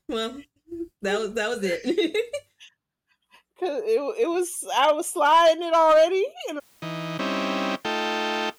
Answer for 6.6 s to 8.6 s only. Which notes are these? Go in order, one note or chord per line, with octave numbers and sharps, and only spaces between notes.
E3 D#4
G3 C4 C#4 D#4 E4
A3 D#4 F4 A4 G5